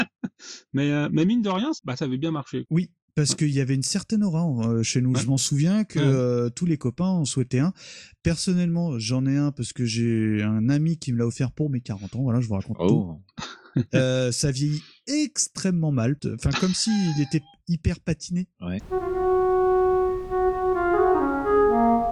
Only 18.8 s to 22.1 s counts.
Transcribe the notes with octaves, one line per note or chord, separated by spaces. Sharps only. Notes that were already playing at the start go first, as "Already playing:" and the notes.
F#4
F4
F#4
F#4
F#4
F4
G#4
F#4
D#4
C#4
G#4
A#3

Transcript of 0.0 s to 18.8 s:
Mais mais mine de rien, bah ça avait bien marché. Oui, parce qu'il y avait une certaine aura euh, chez nous. Ouais. Je m'en souviens que Ouais. euh, tous les copains en souhaitaient un. Personnellement, j'en ai un parce que j'ai un ami qui me l'a offert pour mes 40 ans. Voilà, je vous raconte tout. Oh. Euh, ça vieillit extrêmement mal. Enfin, comme s'il était hyper patiné. Ouais.